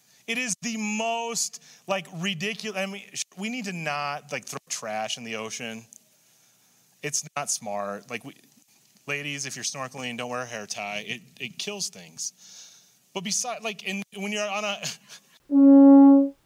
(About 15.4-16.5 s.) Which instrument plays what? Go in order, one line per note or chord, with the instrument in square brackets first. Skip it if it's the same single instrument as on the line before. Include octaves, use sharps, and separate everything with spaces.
[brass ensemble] C#4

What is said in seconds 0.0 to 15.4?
It is the most like ridiculous. I mean, we need to not like throw trash in the ocean. It's not smart. Like, we, ladies, if you're snorkeling, don't wear a hair tie. It, it kills things. But besides, like, in, when you're on a